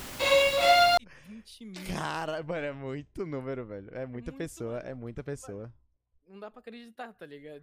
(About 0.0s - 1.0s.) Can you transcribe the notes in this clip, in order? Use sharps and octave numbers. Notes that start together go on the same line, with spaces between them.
C#5
F5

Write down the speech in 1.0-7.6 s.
120 mil. Cara, mano, é muito número, velho. É muita muito, pessoa, mano. é muita pessoa. Não dá pra acreditar, tá ligado?